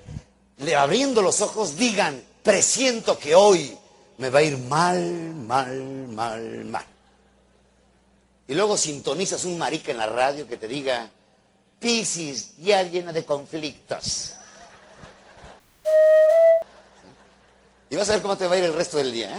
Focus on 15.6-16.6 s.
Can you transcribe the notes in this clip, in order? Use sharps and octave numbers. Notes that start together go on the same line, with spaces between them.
D#5
E5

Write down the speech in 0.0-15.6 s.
le abriendo los ojos, digan, presiento que hoy me va a ir mal, mal, mal, mal. Y luego sintonizas un marica en la radio que te diga, Piscis, ya llena de conflictos.